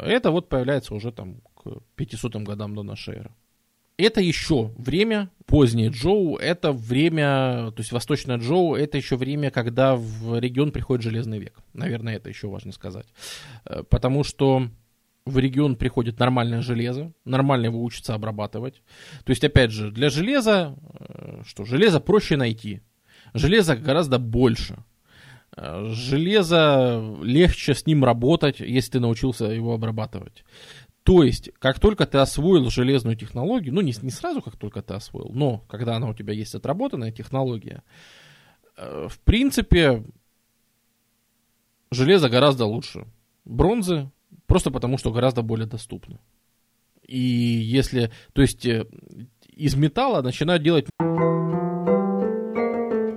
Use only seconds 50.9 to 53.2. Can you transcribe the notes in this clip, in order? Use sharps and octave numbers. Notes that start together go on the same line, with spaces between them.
E3
E3 F#4 B4 E5
F3
G3 F#4 B4 E5
A3
A#3 G#4 C5 D#5 F#5
A#3
A3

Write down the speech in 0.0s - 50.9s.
это вот появляется уже там к 500 годам до нашей эры. Это еще время, позднее Джоу, это время, то есть восточное Джоу, это еще время, когда в регион приходит Железный век. Наверное, это еще важно сказать. Э, потому что в регион приходит нормальное железо, нормально его учатся обрабатывать. То есть, опять же, для железа, э, что железо проще найти. Железо гораздо больше. Э, железо легче с ним работать, если ты научился его обрабатывать. То есть, как только ты освоил железную технологию, ну не, не сразу, как только ты освоил, но когда она у тебя есть отработанная технология, э, в принципе, железо гораздо лучше. Бронзы Просто потому, что гораздо более доступно. И если, то есть э, из металла начинают делать